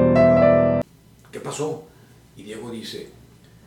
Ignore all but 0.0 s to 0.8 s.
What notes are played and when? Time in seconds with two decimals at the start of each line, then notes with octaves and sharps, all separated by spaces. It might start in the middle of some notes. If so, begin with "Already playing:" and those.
Already playing: E1 E2 B2 G3 C5 D5
0.16 E5
0.37 E5
0.42 D5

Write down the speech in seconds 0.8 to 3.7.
¿qué pasó? Y Diego dice,